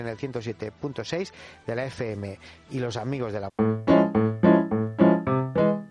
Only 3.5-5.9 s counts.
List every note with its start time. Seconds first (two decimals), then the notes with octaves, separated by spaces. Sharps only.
3.59 A2
3.87 F3 G#3 C#4 E4
4.15 A2
4.43 F3 G#3 C#4 E4
4.71 A2
4.99 F3 G#3 C#4 E4
5.27 C3
5.55 E3 G#3